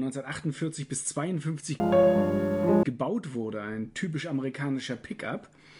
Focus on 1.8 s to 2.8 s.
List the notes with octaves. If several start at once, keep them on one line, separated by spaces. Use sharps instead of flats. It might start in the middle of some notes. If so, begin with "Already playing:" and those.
Already playing: G2 F3 G#3 F5
C#5
G2
F3 G#3